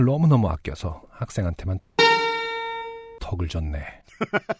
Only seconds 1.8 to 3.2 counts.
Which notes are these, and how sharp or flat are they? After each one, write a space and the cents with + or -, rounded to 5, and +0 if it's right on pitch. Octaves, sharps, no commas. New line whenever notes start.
A#4 -30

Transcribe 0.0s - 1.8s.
너무너무 아껴서 학생한테만